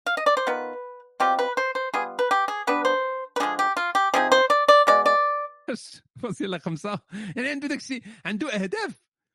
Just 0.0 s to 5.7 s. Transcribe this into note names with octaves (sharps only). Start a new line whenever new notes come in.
F5
D#5
D5
C5
D#3 B3 F4 B4
B2 G3 C4 F4 G4
B4
C5
C5
G3 B3 F4 G#4
B4
G4
G#4
G3 B3 D4 B4
C5
B4
D3 F3 G#3 G#4
G4
F4
G4
C3 F3 C4 D#4 G#4
C5
D5
D5
B2 G#3 D5
D5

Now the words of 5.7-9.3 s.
15.5 يعني عنده داك الشيء عنده أهداف.